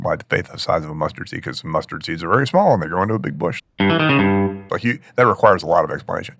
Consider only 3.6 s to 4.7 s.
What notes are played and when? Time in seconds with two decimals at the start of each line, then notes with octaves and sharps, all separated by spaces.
3.80 G2
3.90 E3
4.00 D#3
4.09 C#3
4.19 G2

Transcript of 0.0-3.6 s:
Why the faith the size of a mustard seed? Because mustard seeds are very small and they grow into a big bush.